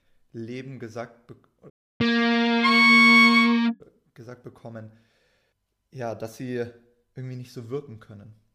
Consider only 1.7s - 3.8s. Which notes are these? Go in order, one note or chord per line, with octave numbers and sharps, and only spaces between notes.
A#3
C#6